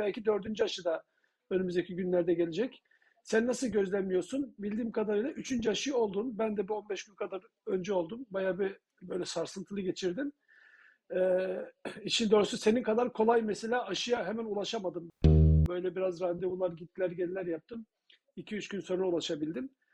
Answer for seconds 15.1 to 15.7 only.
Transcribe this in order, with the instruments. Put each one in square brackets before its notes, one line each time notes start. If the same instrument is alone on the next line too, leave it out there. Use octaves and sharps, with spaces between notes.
[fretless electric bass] D#2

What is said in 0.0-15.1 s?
Belki dördüncü aşı da önümüzdeki günlerde gelecek. Sen nasıl gözlemliyorsun? Bildiğim kadarıyla üçüncü aşı oldun. Ben de bir 15 gün kadar önce oldum. Bayağı bir böyle sarsıntılı geçirdim. Ee, işin doğrusu senin kadar kolay mesela aşıya hemen ulaşamadım.